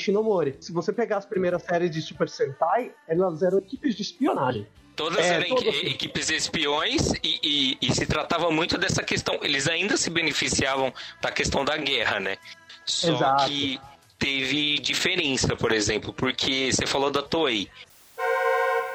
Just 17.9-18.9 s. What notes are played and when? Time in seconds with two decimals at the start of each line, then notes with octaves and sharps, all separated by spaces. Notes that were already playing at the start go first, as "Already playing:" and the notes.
18.19 A#4 C5 F#5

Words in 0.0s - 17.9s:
Shinomori. Se você pegar as primeiras séries de Super Sentai, elas eram equipes de espionagem. Todas é, eram equipes espiões e, e, e, se tratava muito dessa questão. Eles ainda se beneficiavam da questão da guerra, né? Só Exato. que teve diferença, por exemplo, porque você falou da Toei.